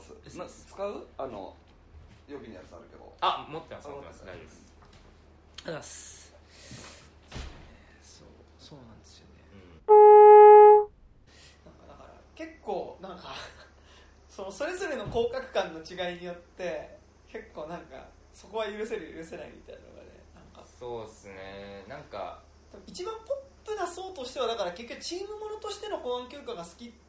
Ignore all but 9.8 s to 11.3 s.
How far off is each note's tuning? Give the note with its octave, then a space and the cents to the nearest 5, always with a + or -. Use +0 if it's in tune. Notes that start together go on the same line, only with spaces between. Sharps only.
G#4 +20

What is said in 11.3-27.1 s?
なんかだから結構なんかそのそれぞれの広角感の違いによって結構なんかそこは許せる許せないみたいなのがねなんか。そうっすね。なんか一番ポップな層としてはだから結局チームものとしての公安休暇が好きっ